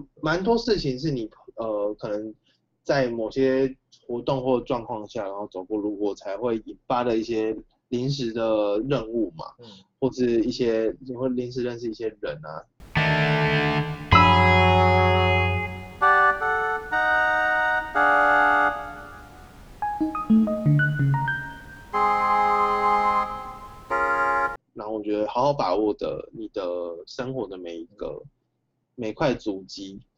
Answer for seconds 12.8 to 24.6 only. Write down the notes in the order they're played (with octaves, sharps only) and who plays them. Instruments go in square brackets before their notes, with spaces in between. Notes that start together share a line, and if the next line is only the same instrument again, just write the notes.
[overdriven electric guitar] D3 A3 [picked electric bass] D#3
[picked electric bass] F#2 F3 D4 [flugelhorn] F#3 [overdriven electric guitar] G#4 [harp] B5 E6
[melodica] G4 D5 F#5 A5
A4 F#5
D#4 F#5 A#5
D4 G#4 F5 F#5
[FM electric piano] G#5
D#4
D#6
A3
D#5
D3
F#6
C#3
A#5
G6
[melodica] G#3 C4 G#4 C6
C#4 F4 G#4 A#4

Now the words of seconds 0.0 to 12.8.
蛮多事情是你呃，可能在某些活动或状况下，然后走过路过才会引发的一些临时的任务嘛，嗯或是一些你会临时认识一些人啊。